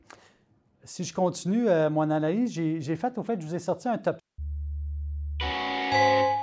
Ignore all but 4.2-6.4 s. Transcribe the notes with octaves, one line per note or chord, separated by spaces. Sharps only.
D2
C#4 F#4 B4
G#2 C5 G#5 B6